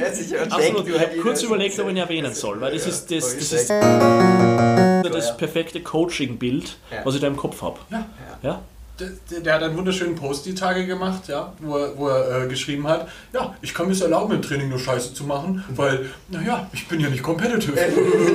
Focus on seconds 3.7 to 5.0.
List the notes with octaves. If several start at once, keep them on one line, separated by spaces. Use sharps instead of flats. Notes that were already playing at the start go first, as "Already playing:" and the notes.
Already playing: G#3
A#2 D#4
A#2 C#4
F#3
A#2
A#2
F#3